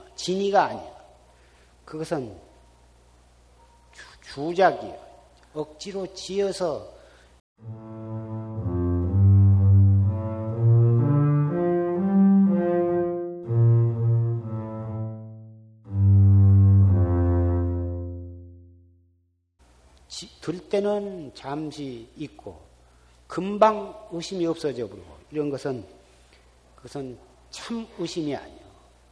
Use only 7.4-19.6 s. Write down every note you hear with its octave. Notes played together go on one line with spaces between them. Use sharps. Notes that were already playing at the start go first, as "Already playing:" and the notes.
A2
F2
G2
G2
A2
A#2
D3
F3
G3
F3
A#2
A#2
A2
G2
F2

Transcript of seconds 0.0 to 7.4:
진의가 아니야. 그것은 주, 작이야 억지로 지어서